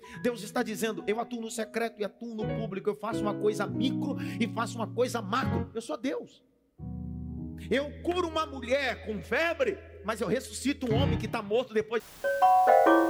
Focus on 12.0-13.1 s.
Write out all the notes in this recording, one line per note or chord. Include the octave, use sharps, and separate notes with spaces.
C#5
F#5 B5 C#6
A#4 C5 D#5 F5 G5
E4 F4 G#4 C#5 C#6 D6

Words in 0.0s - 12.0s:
Deus está dizendo: eu atuo no secreto e atuo no público, eu faço uma coisa micro e faço uma coisa macro. Eu sou Deus. Eu curo uma mulher com febre, mas eu ressuscito um homem que está morto depois